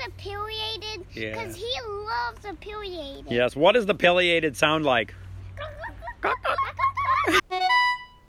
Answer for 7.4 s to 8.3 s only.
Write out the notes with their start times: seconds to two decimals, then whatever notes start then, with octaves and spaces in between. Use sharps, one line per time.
7.51 F#4
7.60 F#5
7.69 B5